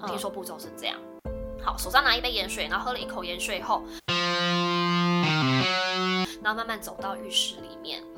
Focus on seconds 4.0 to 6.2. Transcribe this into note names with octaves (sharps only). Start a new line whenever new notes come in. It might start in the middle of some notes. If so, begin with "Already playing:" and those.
F3
D#3
C3
F#3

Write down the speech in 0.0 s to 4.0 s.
听说步骤是这样，好，手上拿一杯盐水，然后喝了一口盐水后，